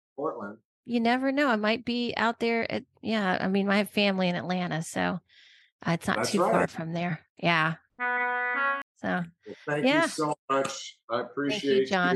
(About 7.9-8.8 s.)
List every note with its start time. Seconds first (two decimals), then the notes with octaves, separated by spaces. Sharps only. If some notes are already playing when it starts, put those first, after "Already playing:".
8.00 B3
8.19 B3
8.56 C#4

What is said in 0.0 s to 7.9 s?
Portland. You never know. I might be out there. At, yeah, I mean, I have family in Atlanta, so uh, it's not That's too far from there. Yeah.